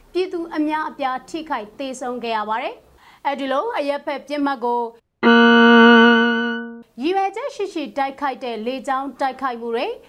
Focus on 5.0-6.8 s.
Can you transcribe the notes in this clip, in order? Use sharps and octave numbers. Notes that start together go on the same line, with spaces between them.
A#3 F#6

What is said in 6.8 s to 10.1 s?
ရည်ရွယ်ချက်ရှိရှိတိုက်ခိုက်တဲ့လေကြောင်းတိုက်ခိုက်မှုတွေ